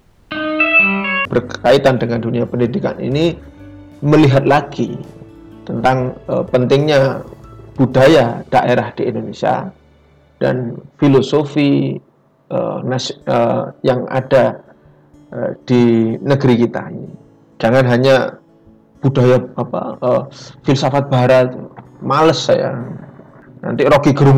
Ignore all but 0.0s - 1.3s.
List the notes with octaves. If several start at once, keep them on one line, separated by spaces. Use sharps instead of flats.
D#4
E5
G3
C#5